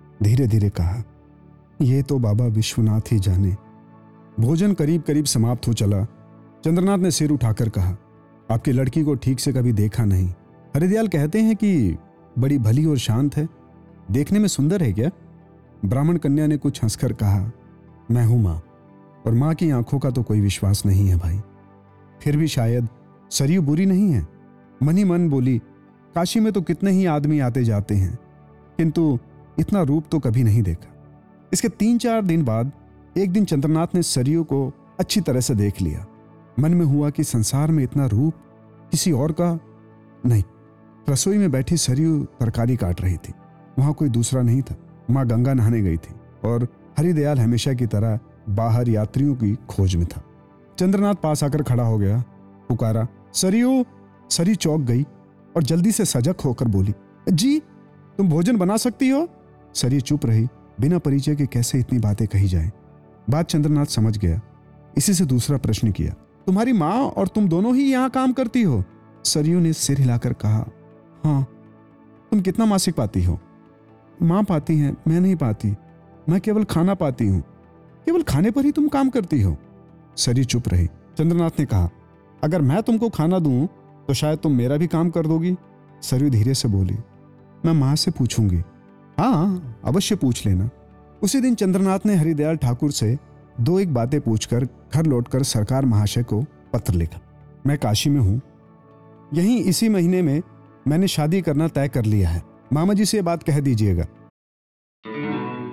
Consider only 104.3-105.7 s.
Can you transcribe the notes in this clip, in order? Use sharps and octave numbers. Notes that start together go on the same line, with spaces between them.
A2
D3
G#2
B2